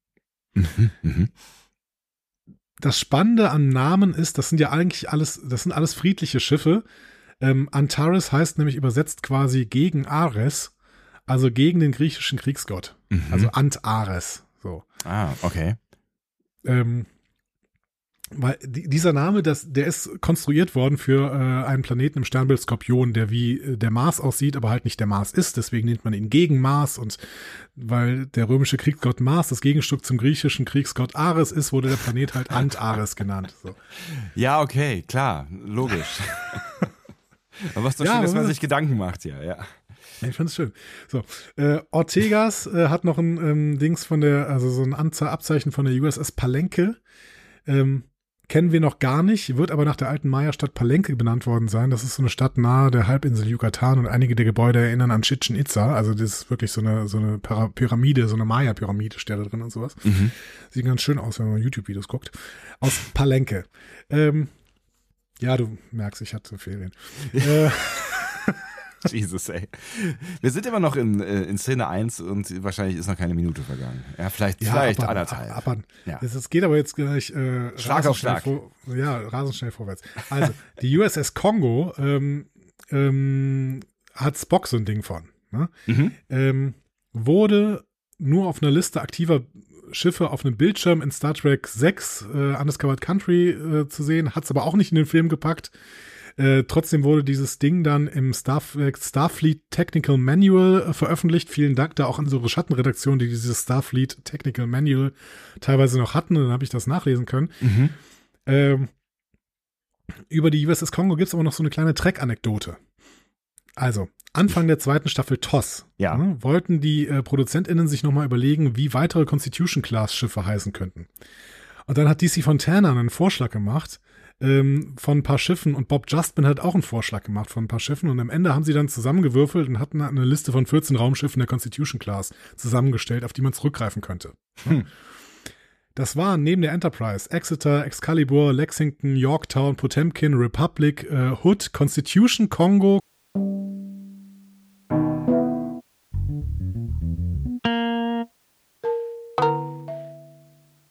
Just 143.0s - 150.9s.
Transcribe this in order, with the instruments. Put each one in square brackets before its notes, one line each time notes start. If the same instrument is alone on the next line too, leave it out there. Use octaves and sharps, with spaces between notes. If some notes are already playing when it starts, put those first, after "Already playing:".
[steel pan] G3
[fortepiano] D#2 B2 D#3
[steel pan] B3 E4
[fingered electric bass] F#1
D3
D1
F#2
A#2
D#1
E2
F2
C#2
B3
[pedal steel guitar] A#3
[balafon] A#4 A5
[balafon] D3 E4 [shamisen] B3 A#4
[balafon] E5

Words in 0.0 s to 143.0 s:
Mhm. Mhm. Das Spannende am Namen ist, das sind ja eigentlich alles, das sind alles friedliche Schiffe. Ähm, Antares heißt nämlich übersetzt quasi gegen Ares, also gegen den griechischen Kriegsgott. Mhm. Also Antares. So. ah, okay. Ähm, weil die, dieser Name, das, der ist konstruiert worden für äh, einen Planeten im Sternbild Skorpion, der wie äh, der Mars aussieht, aber halt nicht der Mars ist. Deswegen nennt man ihn gegen Mars und weil der römische Kriegsgott Mars das Gegenstück zum griechischen Kriegsgott Ares ist, wurde der Planet halt Antares genannt. So. Ja, okay, klar, logisch. Aber was doch Ja, schön, dass man sich Gedanken macht, ja, ja. Ich find's schön. So, äh, Ortegas äh, hat noch ein ähm, Dings von der, also so ein Anze Abzeichen von der USS Palenque. Ähm, kennen wir noch gar nicht, wird aber nach der alten Maya-Stadt Palenque benannt worden sein. Das ist so eine Stadt nahe der Halbinsel Yucatan und einige der Gebäude erinnern an Chichen Itza. Also das ist wirklich so eine, so eine Pyramide, so eine Maya-Pyramide steht da drin und sowas. Mhm. Sieht ganz schön aus, wenn man YouTube-Videos guckt. Aus Palenque. Ähm, ja, du merkst, ich hatte Ferien. äh, Jesus, ey. Wir sind immer noch in, äh, in Szene 1 und wahrscheinlich ist noch keine Minute vergangen. Ja, vielleicht, vielleicht abwarten, anderthalb. ab- abwarten. Ja. Es, geht aber jetzt gleich äh, Schlag rasend auf schnell Schlag. Vor, ja, rasend schnell vorwärts. Also, die USS Kongo ähm, ähm, hat Spock so ein Ding von. Ne? Mhm. Ähm, wurde nur auf einer Liste aktiver Schiffe auf einem Bildschirm in Star Trek 6 äh, Undiscovered Country äh, zu sehen, hat es aber auch nicht in den Film gepackt. Äh, trotzdem wurde dieses Ding dann im Starf Starfleet Technical Manual äh, veröffentlicht. Vielen Dank da auch an unsere Schattenredaktion, die dieses Starfleet Technical Manual teilweise noch hatten. Und dann habe ich das nachlesen können. Mhm. Ähm, über die USS Kongo gibt's aber noch so eine kleine Trek-Anekdote. Also, Anfang der zweiten Staffel TOS Ja. ne, wollten die äh, ProduzentInnen sich nochmal überlegen, wie weitere Constitution-Class-Schiffe heißen könnten. Und dann hat DC Fontana einen Vorschlag gemacht ähm, von ein paar Schiffen und Bob Justman hat auch einen Vorschlag gemacht von ein paar Schiffen und am Ende haben sie dann zusammengewürfelt und hatten eine Liste von 14 Raumschiffen der Constitution-Class zusammengestellt, auf die man zurückgreifen könnte. Das waren neben der Enterprise Exeter, Excalibur, Lexington, Yorktown, Potemkin, Republic, äh, Hood, Constitution, Congo,